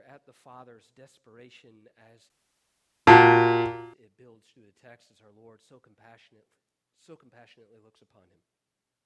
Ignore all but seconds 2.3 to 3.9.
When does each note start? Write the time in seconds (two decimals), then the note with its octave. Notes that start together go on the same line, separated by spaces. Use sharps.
3.07 A#2 F#4 G4 A5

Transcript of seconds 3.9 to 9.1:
it builds through the text as our Lord so compassionate so compassionately looks upon him.